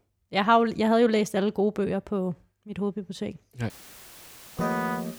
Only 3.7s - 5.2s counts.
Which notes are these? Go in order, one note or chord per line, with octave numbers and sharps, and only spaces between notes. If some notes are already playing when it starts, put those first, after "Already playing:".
D#2 F3 A3 B3 D#5 G5